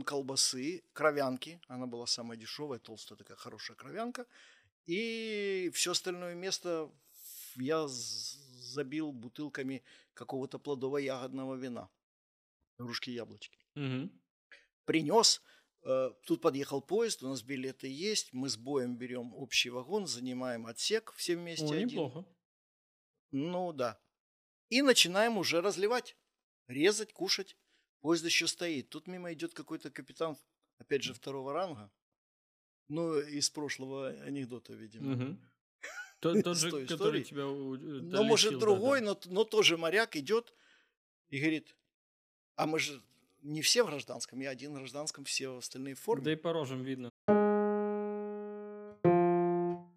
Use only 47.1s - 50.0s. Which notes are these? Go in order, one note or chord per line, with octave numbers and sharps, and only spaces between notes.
G#3
F3